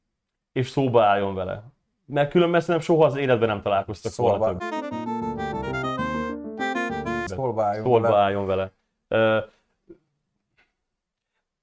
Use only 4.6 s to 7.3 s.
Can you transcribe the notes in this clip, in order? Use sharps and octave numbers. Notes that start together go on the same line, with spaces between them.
A3 F4
D#4
C4
D4
A#2 D#4
A#3 A4
D2 A4
D2 G4
C2 A4
A#4
C3
F5
C4 D#5
D#2 C5
A#3
D4
A3
C4 G4
A#3 F4
D2 G4
A#2 F4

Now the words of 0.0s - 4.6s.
És szóba álljon vele. Mert különben szerintem soha az életben nem találkoztak volna többet.